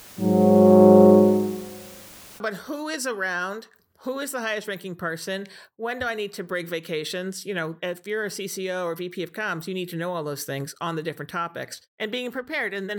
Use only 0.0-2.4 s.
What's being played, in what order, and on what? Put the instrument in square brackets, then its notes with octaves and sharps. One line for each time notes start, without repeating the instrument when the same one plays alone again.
[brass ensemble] G#2 F#3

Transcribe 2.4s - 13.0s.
but who is around? Who is the highest ranking person? When do I need to break vacations? You know, if you're a CCO or VP of comms, you need to know all those things on the different topics and being prepared and then